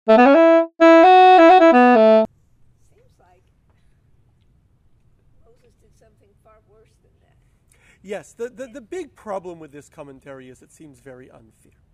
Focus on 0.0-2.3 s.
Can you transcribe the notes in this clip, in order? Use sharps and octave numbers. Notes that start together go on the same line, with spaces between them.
A3
B3
C#4
E4
E4
F#4
E4
F#4
E4
B3
A3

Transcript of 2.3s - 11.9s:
Seems like Moses did something far worse than that. Yes, the, the, the big problem with this commentary is it seems very unfair.